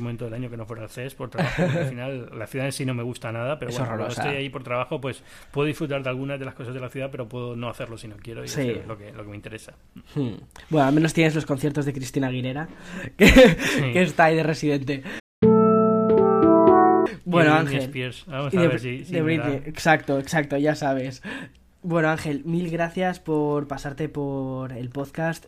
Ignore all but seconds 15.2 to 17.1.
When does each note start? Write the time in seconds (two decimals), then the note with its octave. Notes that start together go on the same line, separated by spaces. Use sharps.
15.42 B2 F#3 A3 A4
16.10 A4
16.17 G4
16.42 E4
16.67 F#4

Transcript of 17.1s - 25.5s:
Bueno, Ángel. Vamos a ver si, exacto, exacto, ya sabes. Bueno, Ángel, mil gracias por pasarte por el podcast.